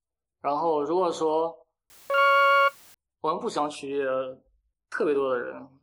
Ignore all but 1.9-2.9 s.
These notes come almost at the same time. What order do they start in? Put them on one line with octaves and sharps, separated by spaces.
C#5 F6 C#6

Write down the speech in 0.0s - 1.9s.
然后如果说